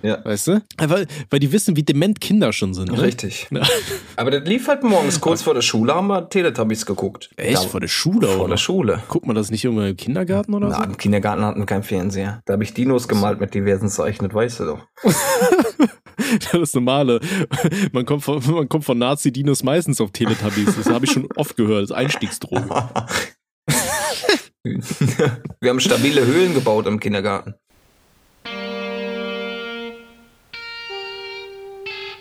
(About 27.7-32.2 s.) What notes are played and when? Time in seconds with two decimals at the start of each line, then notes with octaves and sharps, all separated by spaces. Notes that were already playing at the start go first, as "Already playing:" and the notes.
28.46 G3 A#3
30.54 A#4
30.89 G4
31.87 G#4 A4